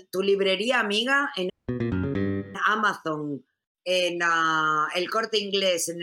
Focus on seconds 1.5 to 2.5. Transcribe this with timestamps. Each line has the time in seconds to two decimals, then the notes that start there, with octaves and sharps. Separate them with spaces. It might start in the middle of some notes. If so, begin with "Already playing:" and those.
1.69 B2
1.80 A#2
1.92 F#2
2.03 C#3
2.15 G2